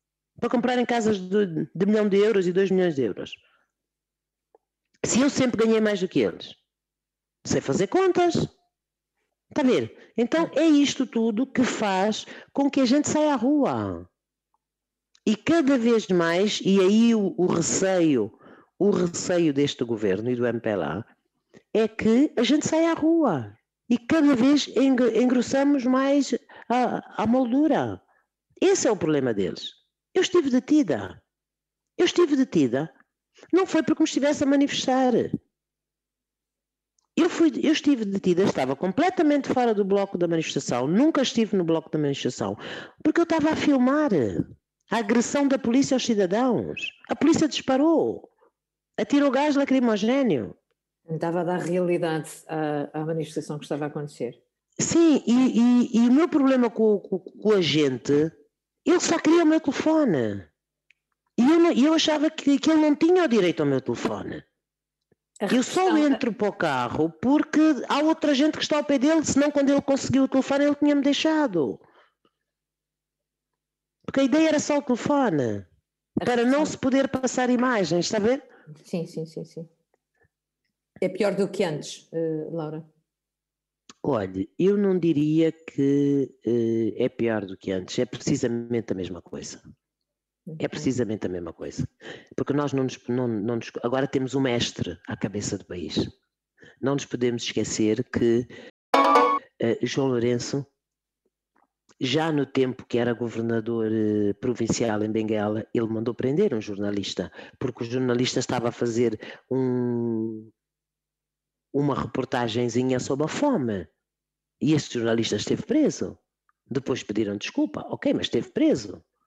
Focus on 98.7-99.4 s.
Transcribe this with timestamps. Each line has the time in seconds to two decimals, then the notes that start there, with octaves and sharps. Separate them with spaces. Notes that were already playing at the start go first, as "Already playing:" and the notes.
98.93 C#4 E4 C#6
99.04 C#4 E4 D6
99.15 B3 D4 C#6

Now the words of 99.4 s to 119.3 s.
uh, João Lourenço, já no tempo que era governador uh, provincial em Benguela, ele mandou prender um jornalista, porque o jornalista estava a fazer um, uma reportagenzinha sobre a fome. E esse jornalista esteve preso. Depois pediram desculpa, ok, mas esteve preso.